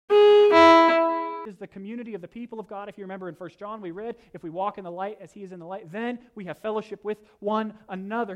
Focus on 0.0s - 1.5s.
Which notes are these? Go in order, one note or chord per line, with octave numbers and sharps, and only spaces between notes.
G#4
E4